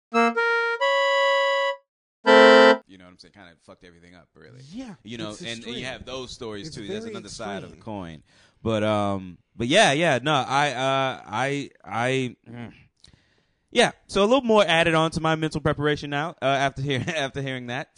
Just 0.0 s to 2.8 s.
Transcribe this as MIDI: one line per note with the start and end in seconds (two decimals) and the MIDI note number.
0.14 0.28 58
0.14 0.28 88
0.36 0.74 70
0.81 1.70 73
0.81 1.70 83
2.26 2.71 57
2.26 2.71 60
2.26 2.71 70
2.26 2.71 81
2.26 2.71 83
2.26 2.71 91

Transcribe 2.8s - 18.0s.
You know what I'm saying? Kind of fucked everything up, really. Yeah, you know, and, and you have those stories It's too. That's another side of the coin. But um, but yeah, yeah, no, I uh, I I. mm. Yeah, so a little more added on to my mental preparation now uh, after hearing after hearing that.